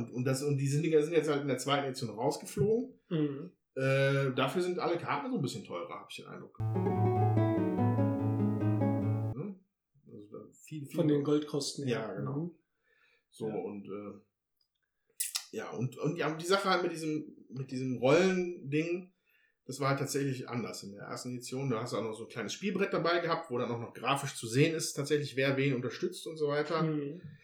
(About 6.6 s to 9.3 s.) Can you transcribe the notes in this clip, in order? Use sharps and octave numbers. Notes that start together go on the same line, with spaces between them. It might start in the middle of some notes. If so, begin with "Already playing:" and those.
Already playing: A2
F#3 G#4
G#4
F#4
A2
F#4
A2
G#4
A3 E4
F#3 D#4
A2 B3
G#3 C#4
A2
G#3
A2 D#4
G#3 C#4
A2 C#4